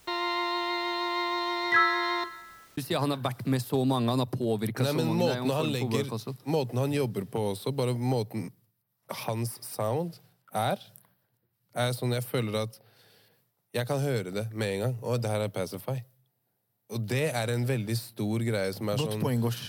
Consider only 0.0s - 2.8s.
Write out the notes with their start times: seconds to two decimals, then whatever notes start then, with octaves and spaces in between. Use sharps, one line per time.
0.07 F4 A#5 C6
1.72 E6 G#6 B6